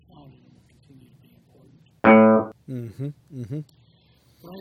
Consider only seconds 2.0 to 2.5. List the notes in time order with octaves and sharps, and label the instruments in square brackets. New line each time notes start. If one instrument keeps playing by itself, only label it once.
[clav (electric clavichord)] A2